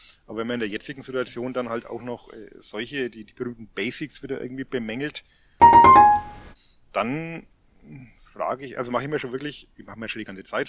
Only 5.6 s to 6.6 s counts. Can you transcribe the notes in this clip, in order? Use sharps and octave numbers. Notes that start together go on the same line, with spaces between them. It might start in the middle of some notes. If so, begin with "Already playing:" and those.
A#5
A#5
C6
G#5